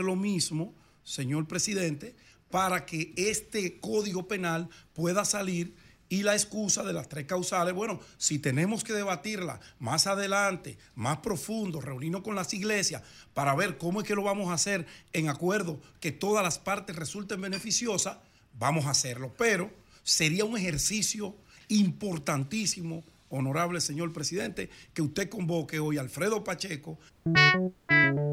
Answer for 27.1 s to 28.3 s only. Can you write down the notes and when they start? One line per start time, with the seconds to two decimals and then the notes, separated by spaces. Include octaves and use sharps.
27.26 E3
27.36 D3 F#4
27.54 F#3
27.90 D3 E4
28.04 C#3
28.17 D3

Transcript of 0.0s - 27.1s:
lo mismo, señor presidente, para que este código penal pueda salir y la excusa de las tres causales, bueno, si tenemos que debatirla más adelante, más profundo, reunirnos con las iglesias para ver cómo es que lo vamos a hacer en acuerdo, que todas las partes resulten beneficiosas, vamos a hacerlo. Pero sería un ejercicio importantísimo, honorable señor presidente, que usted convoque hoy a Alfredo Pacheco,